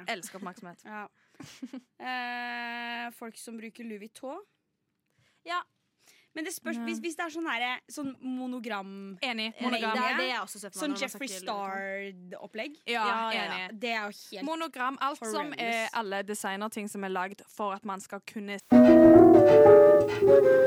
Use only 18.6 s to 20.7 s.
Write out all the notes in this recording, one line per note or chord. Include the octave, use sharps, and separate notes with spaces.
B3 D#5
E4
E4
F4
F#4
F#4 D5 D#5
A4
G#4
G4
G#4 C#5
C5